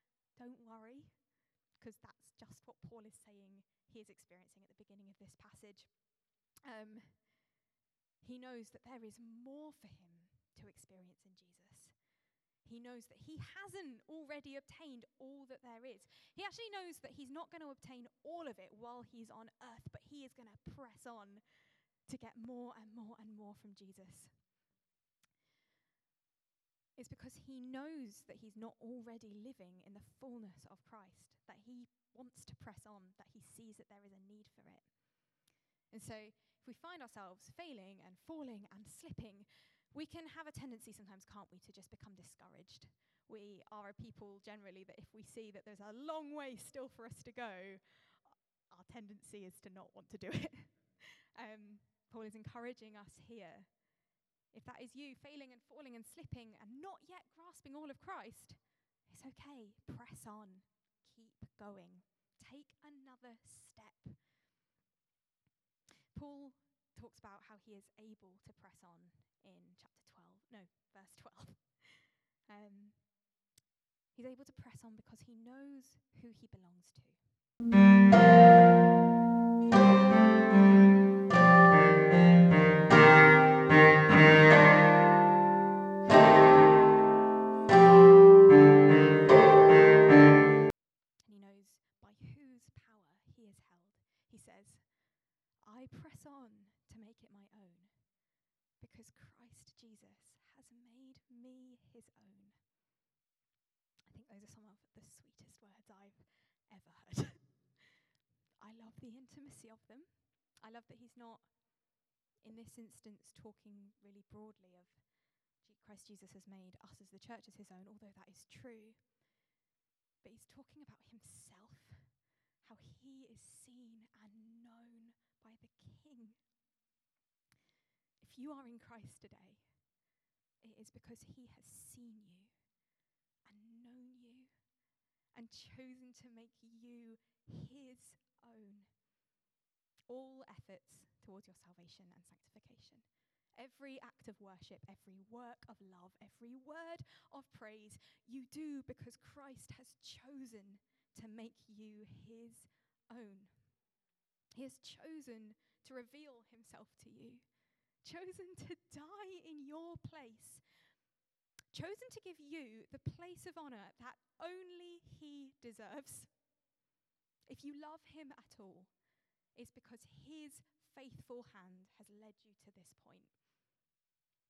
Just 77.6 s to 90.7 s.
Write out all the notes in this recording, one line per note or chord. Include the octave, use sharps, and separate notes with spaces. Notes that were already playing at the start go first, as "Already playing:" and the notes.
Already playing: A#3
G3
F3 A#3 F4 A#4 D#5
G3 C4 G4 C5
A3
G3
F3 C4 G4 D5
D#3
F3
D#3
D#3 C4 G4 A#4
D#3
D#3
G3 D4 F4 C5
D#3 A3 C4 D#4 G4
F3 G3 C4 G4
D3
D#3
D#3 A3 D#4 G4 C5
D#3
D3